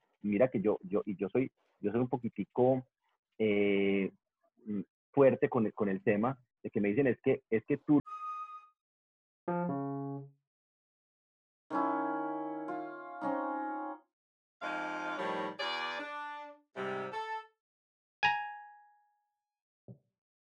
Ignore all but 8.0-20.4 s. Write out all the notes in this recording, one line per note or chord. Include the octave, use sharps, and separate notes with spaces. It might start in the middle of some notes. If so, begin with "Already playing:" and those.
D#6
F3
C#3
D#3 C#4 E4
F4
C4 C#4 D#4
F2 G#3 D#4 F4 D5 F5
A2 D#3 F3 G3 D#4 C#5
E2 F#4 G#4 D5
D4
G#2 C3 G3
A4
G#5 A#5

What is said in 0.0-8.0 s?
mira que yo, yo, y yo soy, yo soy un poquitico eh, fuerte con el, con el tema de que me dicen es que, es que tú